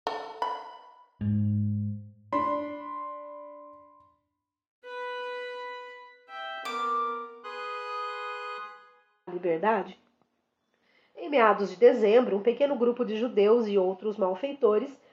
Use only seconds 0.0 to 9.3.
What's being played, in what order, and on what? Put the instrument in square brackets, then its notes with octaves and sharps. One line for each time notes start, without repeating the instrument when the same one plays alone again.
[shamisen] A4
B5
[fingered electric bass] G#2
[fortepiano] D4 [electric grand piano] B5 C6
[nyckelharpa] B4 B5
E5 G5
[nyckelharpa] B3 A#4 [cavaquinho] D6
[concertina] G#4 B4 C6 D#6 F#6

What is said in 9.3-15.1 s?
liberdade. Em meados de dezembro, um pequeno grupo de judeus e outros malfeitores